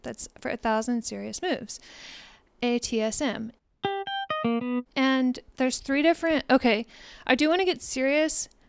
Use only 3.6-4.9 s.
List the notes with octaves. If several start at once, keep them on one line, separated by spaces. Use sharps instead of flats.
G4
G5
D#5
A#3
B3